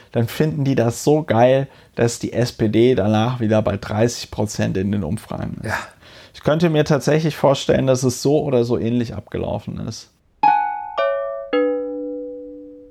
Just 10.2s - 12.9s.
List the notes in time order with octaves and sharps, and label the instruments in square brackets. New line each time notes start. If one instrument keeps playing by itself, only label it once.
[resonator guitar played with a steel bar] F#5 G#5 [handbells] A5
[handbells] C#5 E5 D6
D4 B4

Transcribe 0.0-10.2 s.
dann finden die das so geil, dass die SPD danach wieder bei 30 Prozent in den Umfragen ist. Ja. Ich könnte mir tatsächlich vorstellen, dass es so oder so ähnlich abgelaufen ist.